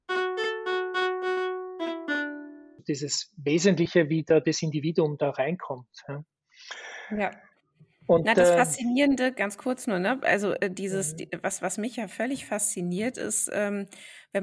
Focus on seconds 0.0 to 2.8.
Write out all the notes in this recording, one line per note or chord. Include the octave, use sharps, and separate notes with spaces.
F#4
A4
F#4
F#4
F#4
E4
D4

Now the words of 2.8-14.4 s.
dieses Wesentliche, wie da das Individuum da reinkommt. Ja. ja. Und, Na, das äh, Faszinierende, ganz kurz nur, ne? Also äh, dieses, die, was, was mich ja völlig fasziniert, ist, ähm, wenn